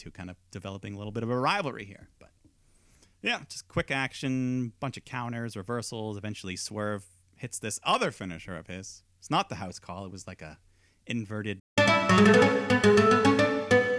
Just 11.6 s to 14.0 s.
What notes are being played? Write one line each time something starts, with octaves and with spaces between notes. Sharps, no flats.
D4
E4
F#3
G#3
A3
B3
C#4
B3
G#3
A3
B3
C#4
D4
B3